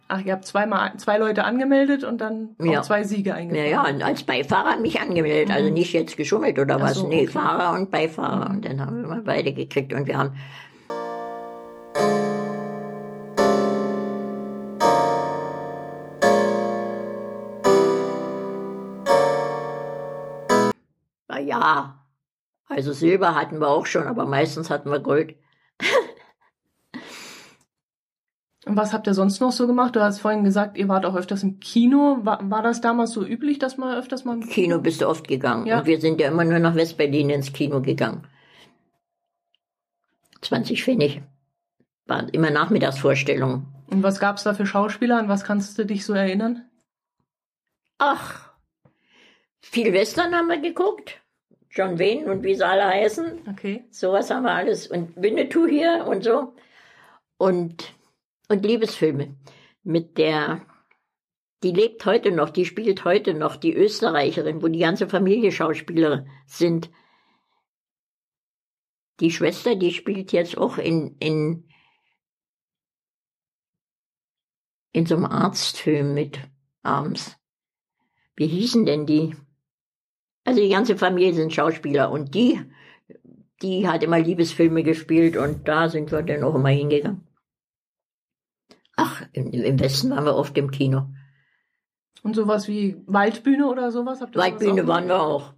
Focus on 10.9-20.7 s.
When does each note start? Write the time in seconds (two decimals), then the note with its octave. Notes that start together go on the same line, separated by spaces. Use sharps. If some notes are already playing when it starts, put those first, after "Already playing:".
Already playing: F3 A#3 D4
11.95 D3 F3 G#3
13.38 C#2 C3 F3 A3 D4
14.81 F#2 D3 F3 A#3 D#4
16.22 A#2 F3 G#3 C#4 F4
17.64 C2 C3 E3 G3 B3
19.06 D3 F#3 A#3 C#4
20.50 B2 G#3 B3 E4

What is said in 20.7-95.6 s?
na ja, also Silber hatten wir auch schon, aber meistens hatten wir Gold. Und was habt ihr sonst noch so gemacht? Du hast vorhin gesagt, ihr wart auch öfters im Kino. War, war das damals so üblich, dass man öfters mal im Kino? Kino bist du oft gegangen. Ja. Und wir sind ja immer nur nach Westberlin ins Kino gegangen. 20 Pfennig. War immer Nachmittagsvorstellung. Und was gab's da für Schauspieler? An was kannst du dich so erinnern? Ach, viel Western haben wir geguckt. John Wayne und wie sie alle heißen. Okay. Sowas haben wir alles. Und Winnetou hier und so. Und, und Liebesfilme. Mit der, die lebt heute noch, die spielt heute noch, die Österreicherin, wo die ganze Familie Schauspieler sind. Die Schwester, die spielt jetzt auch in, in, in so einem Arztfilm mit abends. Wie hießen denn die? Also die ganze Familie sind Schauspieler und die, die hat immer Liebesfilme gespielt und da sind wir dann auch immer hingegangen. Ach, im, im Westen waren wir oft im Kino. Und sowas wie Waldbühne oder sowas? Habt ihr Waldbühne waren wir auch.